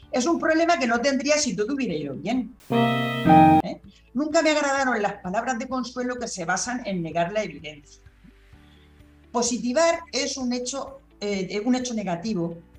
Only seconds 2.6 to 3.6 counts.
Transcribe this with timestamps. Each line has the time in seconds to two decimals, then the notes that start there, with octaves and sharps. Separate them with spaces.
2.70 C3 A#3 D#5 E5
3.25 F2 D#3 D#4 A#4 G5 G#5